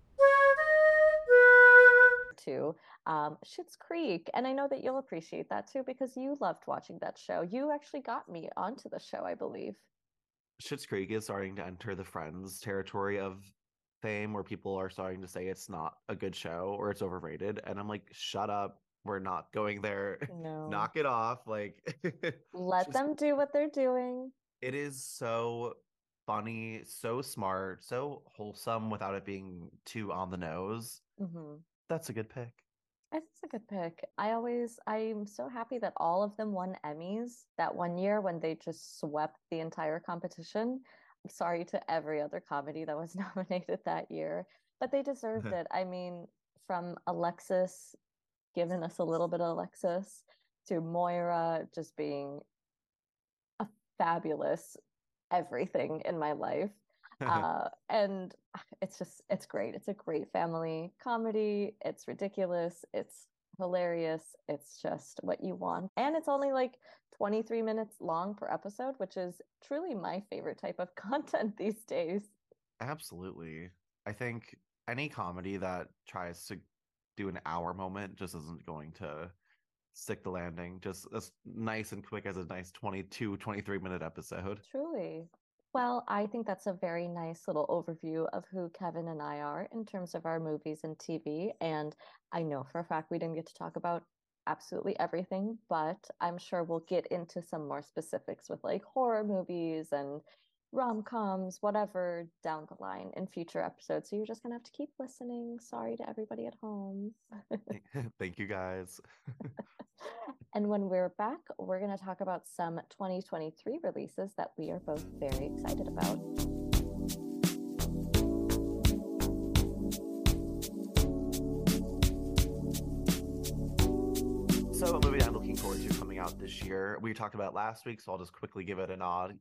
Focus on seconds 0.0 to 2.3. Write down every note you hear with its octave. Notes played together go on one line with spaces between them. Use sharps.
C#5
D#5
B4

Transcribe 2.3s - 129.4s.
too. Um, Schitt's Creek, and I know that you'll appreciate that too because you loved watching that show. You actually got me onto the show, I believe. Schitt's Creek is starting to enter the Friends territory of fame where people are starting to say it's not a good show or it's overrated. And I'm like, shut up. We're not going there. No. Knock it off. Like, Let just- them do what they're doing. it is so funny, so smart, so wholesome without it being too on the nose. hmm That's a good pick. It's a good pick. I always, I'm so happy that all of them won Emmys that one year when they just swept the entire competition. Sorry to every other comedy that was nominated that year, but they deserved it. I mean, from Alexis giving us a little bit of Alexis to Moira just being a fabulous everything in my life. Uh, and it's just it's great. It's a great family comedy. It's ridiculous. It's hilarious. It's just what you want. And it's only like 23 minutes long per episode which is truly my favorite type of content these days. Absolutely. I think any comedy that tries to do an hour moment just isn't going to stick the landing. Just as nice and quick as a nice 22, 23 minute episode. Truly. Well, I think that's a very nice little overview of who Kevin and I are in terms of our movies and TV. And I know for a fact we didn't get to talk about absolutely everything, but I'm sure we'll get into some more specifics with like horror movies and rom coms, whatever, down the line in future episodes. So you're just gonna have to keep listening. Sorry to everybody at home. Thank you guys. and when we're back, we're gonna talk about some 2023 releases that we are both very excited about. So, a movie I'm looking forward to coming out this year, we talked about last week, so I'll just quickly give it a nod.